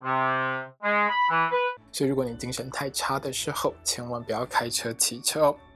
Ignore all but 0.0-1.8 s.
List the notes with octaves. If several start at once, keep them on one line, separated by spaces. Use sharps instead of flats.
C3
G#3
B5
E3
B4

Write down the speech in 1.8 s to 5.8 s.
所以如果你精神太差的时候，千万不要开车、骑车哦。